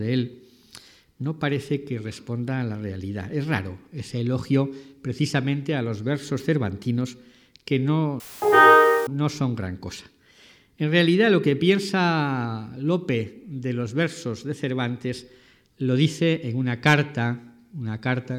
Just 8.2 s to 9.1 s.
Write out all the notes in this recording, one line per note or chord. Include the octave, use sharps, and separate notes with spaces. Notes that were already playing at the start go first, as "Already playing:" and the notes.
G#4
D#4 G4 A#4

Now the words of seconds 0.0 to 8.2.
de él, no parece que responda a la realidad. Es raro ese elogio precisamente a los versos cervantinos que no,